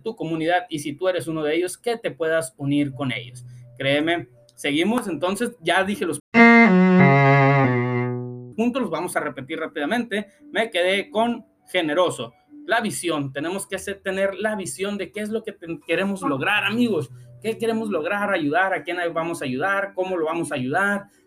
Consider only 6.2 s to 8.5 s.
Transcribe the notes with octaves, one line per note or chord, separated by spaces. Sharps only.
A#3
F#3
C#3
B2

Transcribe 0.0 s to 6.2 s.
tu comunidad y si tú eres uno de ellos, que te puedas unir con ellos. Créeme, seguimos, entonces ya dije los